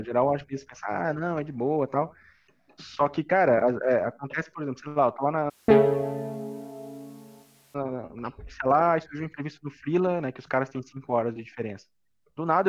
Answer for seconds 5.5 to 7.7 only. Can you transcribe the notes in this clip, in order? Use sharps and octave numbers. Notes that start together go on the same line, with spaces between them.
C#3 A3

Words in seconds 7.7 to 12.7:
na, na polícia lá, surge um imprevisto do Freela, né? Que os caras têm cinco horas de diferença. Do nada